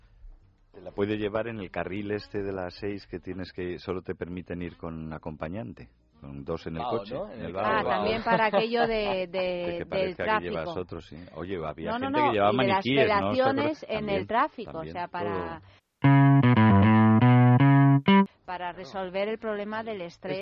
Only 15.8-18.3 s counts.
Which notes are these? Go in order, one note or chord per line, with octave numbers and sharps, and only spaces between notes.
C#3
B2
A2
G2
A2
B2
C#3
G3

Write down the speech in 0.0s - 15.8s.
Te la puede llevar en el carril este de las seis que tienes que solo te permiten ir con acompañante. Con dos en el coche. Ah, también para aquello de, de- De que del que tráfico. llevas otro, sí. Oye, había no, no, gente no, que llevaba y de las maniquíes, ¿no? ¿Os relaciones en También, el tráfico, también, o sea, para,